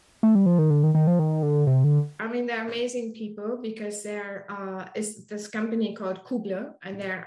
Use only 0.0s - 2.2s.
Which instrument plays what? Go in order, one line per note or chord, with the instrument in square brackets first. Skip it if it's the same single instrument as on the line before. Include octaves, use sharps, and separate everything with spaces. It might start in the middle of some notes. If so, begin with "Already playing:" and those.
[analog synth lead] A3
G3
F3
D#3
D3
D#3
D#3
F3
D#3
D3
C3
D3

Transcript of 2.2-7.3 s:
I mean, they're amazing people because there uh, is this company called Kuble, and they